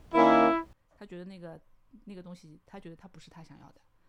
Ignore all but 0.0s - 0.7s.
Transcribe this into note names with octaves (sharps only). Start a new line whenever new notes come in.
D#3 A#3 C#4 E4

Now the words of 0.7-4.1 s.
他觉得那个那个东西，他觉得他不是他想要的